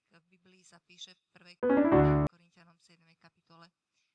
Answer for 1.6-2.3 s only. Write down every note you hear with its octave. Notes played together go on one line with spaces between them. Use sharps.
B3
C#4
D4
E4
D2 D3 D4 F#4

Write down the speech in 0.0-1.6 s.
V Biblii sa píše v 1.